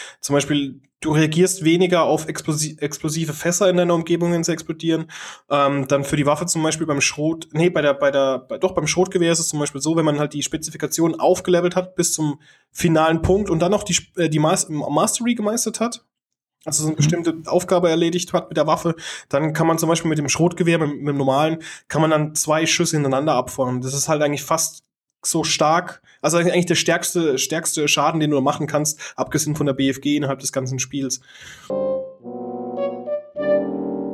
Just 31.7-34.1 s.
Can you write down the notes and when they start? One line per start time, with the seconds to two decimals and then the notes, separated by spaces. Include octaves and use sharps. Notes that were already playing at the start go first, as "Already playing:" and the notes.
Already playing: F#2 D3 G3 C5
32.21 A#2 F#3 B3
32.78 C#5
33.07 D5
33.36 D#2 D3 G3 A#3 C#4 D5